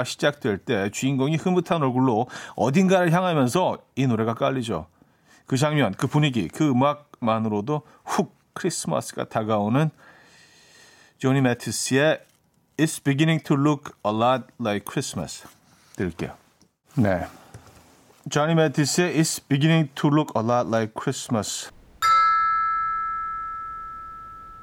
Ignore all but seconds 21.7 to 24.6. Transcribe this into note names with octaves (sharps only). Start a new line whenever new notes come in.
E6 G#6 A6 C7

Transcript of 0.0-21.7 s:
시작될 때 주인공이 흐뭇한 얼굴로 어딘가를 향하면서 이 노래가 깔리죠. 그 장면, 그 분위기, 그 음악만으로도 훅 크리스마스가 다가오는 조니 매티스의 It's beginning to look a lot like Christmas 들을게요. 네. 조니 매티스의 It's beginning to look a lot like Christmas